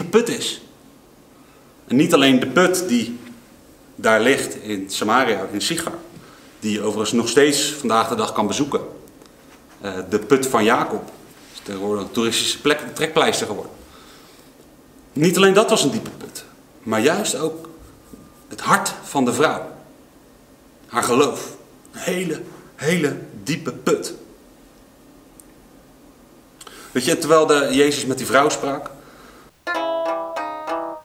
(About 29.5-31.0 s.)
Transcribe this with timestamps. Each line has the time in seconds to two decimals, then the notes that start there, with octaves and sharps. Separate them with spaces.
29.67 F4
29.74 C#3 E4
30.05 E3 G3
30.36 C#3 D#4
30.67 E3 G3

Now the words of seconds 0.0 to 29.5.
put is. En niet alleen de put die daar ligt in Samaria, in Sigar. Die je overigens nog steeds vandaag de dag kan bezoeken. Uh, de put van Jacob. is tegenwoordig een toeristische plek, trekpleister geworden. Niet alleen dat was een diepe put. Maar juist ook het hart van de vrouw. Haar geloof. Een hele, hele diepe put. Weet je, terwijl de, Jezus met die vrouw sprak.